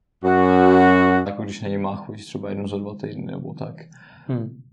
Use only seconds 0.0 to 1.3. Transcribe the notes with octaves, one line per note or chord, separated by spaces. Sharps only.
F#2 F#4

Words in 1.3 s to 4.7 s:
jako když na něj má chuť třeba jednou za dva týdny nebo tak. Hmm.